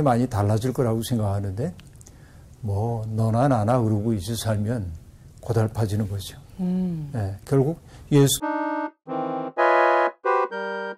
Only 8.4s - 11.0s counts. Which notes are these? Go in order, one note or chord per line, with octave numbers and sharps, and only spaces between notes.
D4 D#4
D#3 E3 C4
F4 B4 C#5 D#5 E5 G#5
F#4 G4 B4 C5
G3 A#4 G6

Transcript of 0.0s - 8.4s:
많이 달라질 거라고 생각하는데 뭐 너나 나나 그러고 이제 살면 고달파지는 거죠. 예, 결국 예수